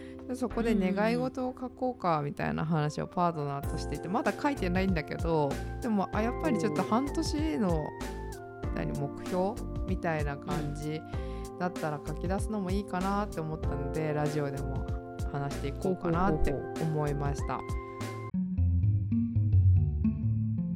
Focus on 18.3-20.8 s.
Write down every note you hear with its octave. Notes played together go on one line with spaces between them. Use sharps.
F#3
F2
G#2
A#3
G#2
F#2
D2
A3
A2
F3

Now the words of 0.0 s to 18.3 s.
でそこで願い事を書こうかみたいな話をパートナーとしていてまだ書いてないんだけどでもあやっぱりちょっと半年の何目標みたいな感じだったら書き出すのもいいかなって思ったのでラジオでも話していこうかなって思いました。